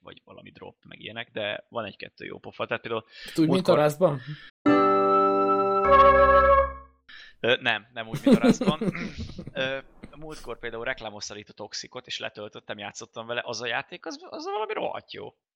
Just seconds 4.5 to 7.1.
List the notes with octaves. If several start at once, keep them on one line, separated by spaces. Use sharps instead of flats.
B2 G3 D4 E6
C2 C#5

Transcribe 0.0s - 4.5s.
vagy valami drop, meg ilyenek, de van egy-kettő jó pofa. Tehát például Úgy, mint a Rustban?